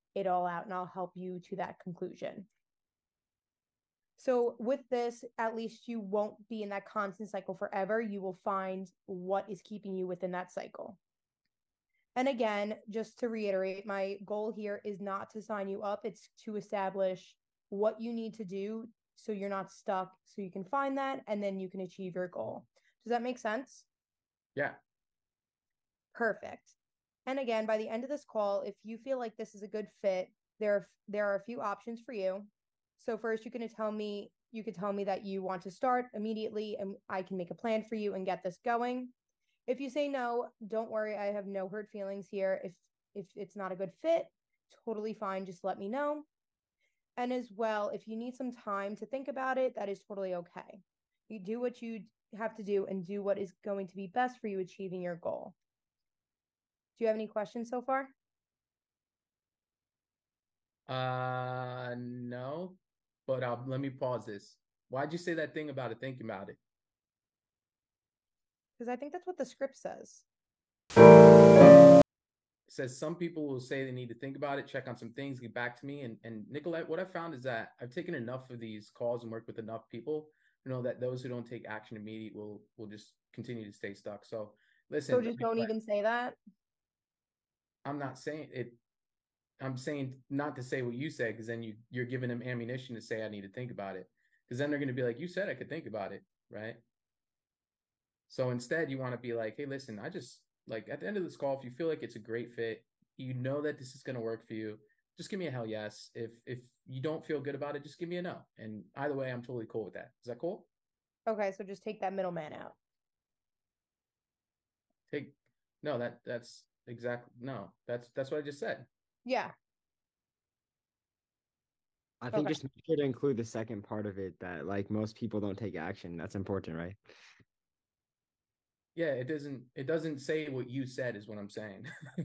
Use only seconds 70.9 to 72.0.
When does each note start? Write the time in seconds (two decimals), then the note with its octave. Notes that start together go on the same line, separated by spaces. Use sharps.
70.96 A2 E3 G3 A#4
71.56 C#5
71.60 C#3 F3 D5